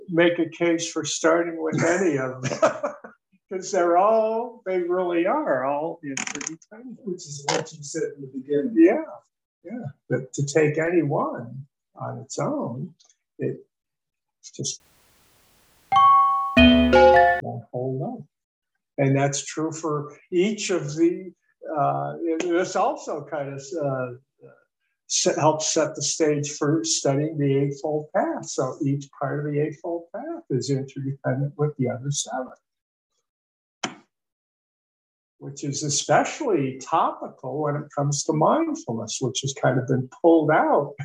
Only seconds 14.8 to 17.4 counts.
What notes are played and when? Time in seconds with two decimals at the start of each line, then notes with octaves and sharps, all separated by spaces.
15.92 G5 C#6
16.57 D2 B3 E5 D#7 G7
16.93 F#4 C5 G#5
17.14 F5 A6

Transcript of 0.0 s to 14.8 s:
make a case for starting with any of them. Because they're all, they really are all interdependent. Which is what you said in the beginning. Yeah, yeah. But to take any one on its own, it just